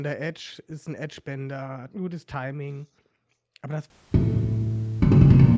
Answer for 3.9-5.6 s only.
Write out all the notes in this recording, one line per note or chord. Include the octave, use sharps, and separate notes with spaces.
A2
D3
C#3
C3
B2
A#2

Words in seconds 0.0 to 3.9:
der Edge, ist ein Edge-Bender, hat ein gutes Timing. Aber das